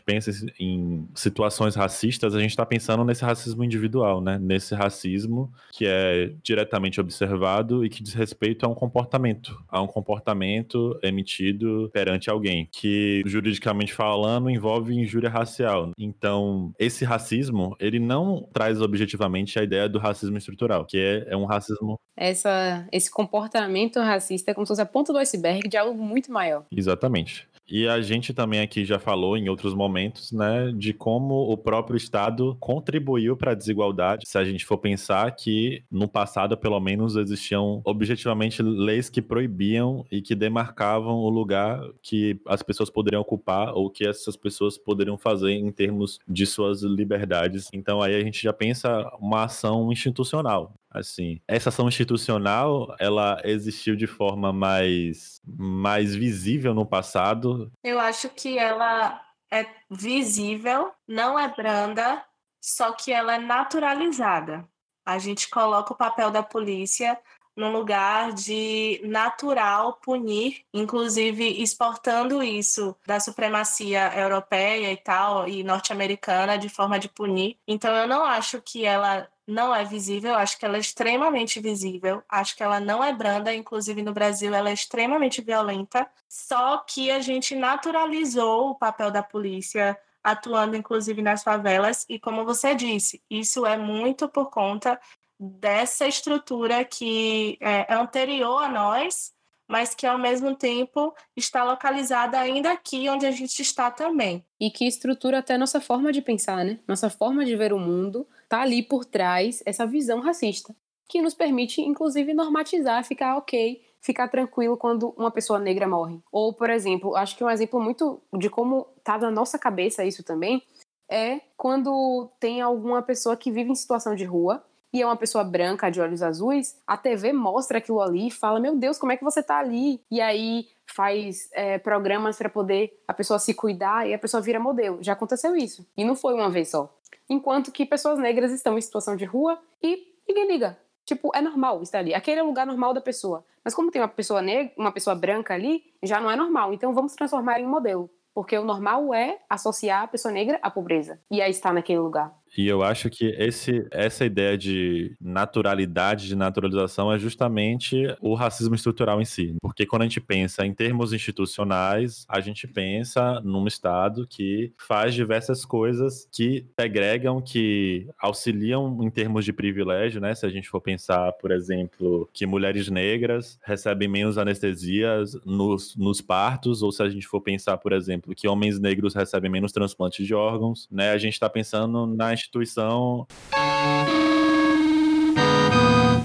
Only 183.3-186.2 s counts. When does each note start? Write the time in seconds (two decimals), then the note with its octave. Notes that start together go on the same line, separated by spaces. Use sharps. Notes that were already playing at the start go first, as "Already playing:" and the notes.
183.53 D3 C#5 A5
184.08 D#4 E4
185.37 D3 G#3 B3 A#5 G6
185.71 E2 A#2 B3 D#6 G6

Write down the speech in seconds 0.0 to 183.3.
pensa em situações racistas, a gente está pensando nesse racismo individual, né? Nesse racismo que é diretamente observado e que diz respeito a um comportamento, a um comportamento emitido perante alguém, que juridicamente falando envolve injúria racial. Então, esse racismo, ele não traz objetivamente a ideia do racismo estrutural, que é, é um racismo. Essa, esse comportamento racista é como se fosse a ponta do iceberg de algo muito maior. Exatamente. E a gente também aqui já falou em outros momentos, né, de como o próprio Estado contribuiu para a desigualdade. Se a gente for pensar que no passado, pelo menos, existiam objetivamente leis que proibiam e que demarcavam o lugar que as pessoas poderiam ocupar ou que essas pessoas poderiam fazer em termos de suas liberdades. Então aí a gente já pensa uma ação institucional. Assim, essa ação institucional, ela existiu de forma mais, mais visível no passado. Eu acho que ela é visível, não é branda, só que ela é naturalizada. A gente coloca o papel da polícia num lugar de natural punir, inclusive exportando isso da supremacia europeia e tal, e norte-americana de forma de punir. Então eu não acho que ela não é visível, acho que ela é extremamente visível, acho que ela não é branda, inclusive no Brasil ela é extremamente violenta, só que a gente naturalizou o papel da polícia atuando inclusive nas favelas e como você disse, isso é muito por conta dessa estrutura que é, é anterior a nós, mas que ao mesmo tempo está localizada ainda aqui onde a gente está também. E que estrutura até nossa forma de pensar, né? Nossa forma de ver o mundo tá ali por trás essa visão racista, que nos permite inclusive normatizar, ficar ok, ficar tranquilo quando uma pessoa negra morre. Ou, por exemplo, acho que um exemplo muito de como tá na nossa cabeça isso também é quando tem alguma pessoa que vive em situação de rua e é uma pessoa branca de olhos azuis, a TV mostra aquilo ali e fala: Meu Deus, como é que você tá ali? E aí faz é, programas para poder a pessoa se cuidar e a pessoa vira modelo. Já aconteceu isso. E não foi uma vez só. Enquanto que pessoas negras estão em situação de rua e ninguém liga. Tipo, é normal estar ali. Aquele é o lugar normal da pessoa. Mas como tem uma pessoa negra, uma pessoa branca ali, já não é normal. Então vamos transformar em modelo. Porque o normal é associar a pessoa negra à pobreza. E aí estar naquele lugar. E eu acho que esse, essa ideia de naturalidade, de naturalização, é justamente o racismo estrutural em si. Porque quando a gente pensa em termos institucionais, a gente pensa num Estado que faz diversas coisas que segregam, que auxiliam em termos de privilégio, né? Se a gente for pensar, por exemplo, que mulheres negras recebem menos anestesias nos, nos partos, ou se a gente for pensar, por exemplo, que homens negros recebem menos transplantes de órgãos, né? A gente está pensando na instituição